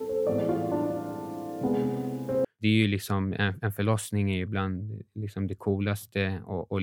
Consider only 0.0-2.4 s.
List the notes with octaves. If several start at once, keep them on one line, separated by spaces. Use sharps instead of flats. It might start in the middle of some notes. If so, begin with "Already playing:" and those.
Already playing: C4 E4 A4
C5
A2 E3 G#3 B3 D5
F4
D4
C3 G#3 B3
C4